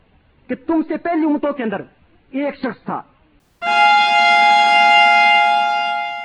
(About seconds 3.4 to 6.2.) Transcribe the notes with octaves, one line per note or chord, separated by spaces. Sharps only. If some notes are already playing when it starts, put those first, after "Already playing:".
F5 G#5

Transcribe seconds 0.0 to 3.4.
کہ تم سے پہلی امتوں کے اندر ایک شخص تھا۔